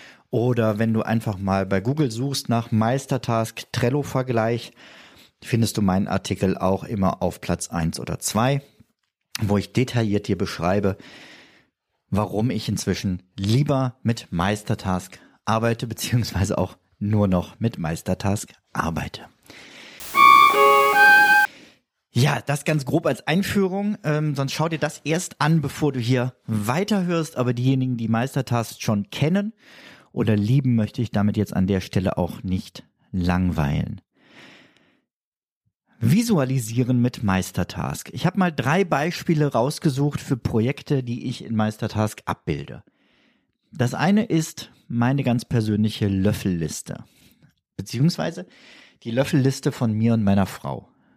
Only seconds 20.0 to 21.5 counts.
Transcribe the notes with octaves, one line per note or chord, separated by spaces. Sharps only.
C#6 D6
G#4 C#5
G#5 G6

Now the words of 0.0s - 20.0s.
Oder wenn du einfach mal bei Google suchst nach Meistertask Trello-Vergleich, findest du meinen Artikel auch immer auf Platz eins oder zwei, wo ich detailliert dir beschreibe, warum ich inzwischen lieber mit Meistertask arbeite, beziehungsweise auch nur noch mit Meistertask arbeite.